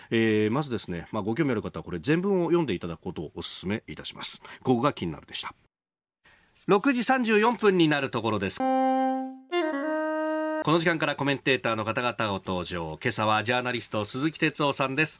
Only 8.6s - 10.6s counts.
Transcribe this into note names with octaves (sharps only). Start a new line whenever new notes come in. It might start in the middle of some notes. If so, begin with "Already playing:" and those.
Already playing: C4
F4
D#4
C#4
D#4